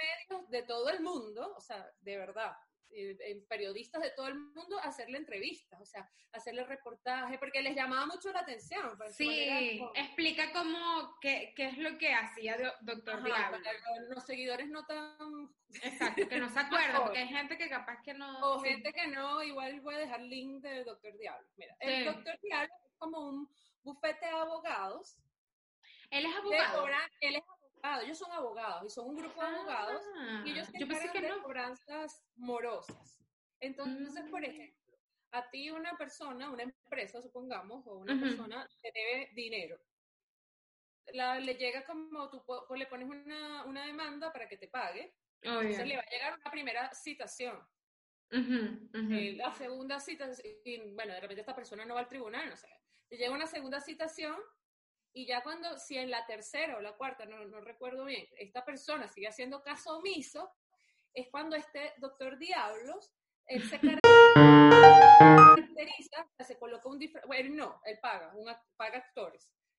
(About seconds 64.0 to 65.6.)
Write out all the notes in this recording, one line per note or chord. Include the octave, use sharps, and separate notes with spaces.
A#4
D3
A#4
G5
G#5
D#3
D#6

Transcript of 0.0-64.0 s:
medios de todo el mundo, o sea, de verdad, eh, periodistas de todo el mundo a hacerle entrevistas, o sea, hacerle reportaje, porque les llamaba mucho la atención. pues, Sí, como- explica cómo, qué, qué es lo que hacía Do- Doctor Diablo. los seguidores no tan... Exacto, que no se acuerda, porque hay gente que capaz que no... O gente que no, igual voy a dejar link de Doctor Diablo. Mira, Sí. el Doctor Diablo es como un bufete de abogados. Él es abogado. cobran- él es abogado, ellos son abogados y son un grupo de abogados Ah, y ellos se encargan que de no. cobranzas morosas. Entonces, por Mm. ejemplo, a ti una persona, una empresa, supongamos, o una Ujú. persona te debe dinero. La, le llega como tú po- le pones una, una demanda para que te pague, entonces le va a llegar una primera citación. Ujú, ujú. Eh, la segunda citación, y bueno, de repente esta persona no va al tribunal, no sé. Le llega una segunda citación y ya cuando, si en la tercera o la cuarta, no, no recuerdo bien, esta persona sigue haciendo caso omiso, es cuando este doctor Diablos, él se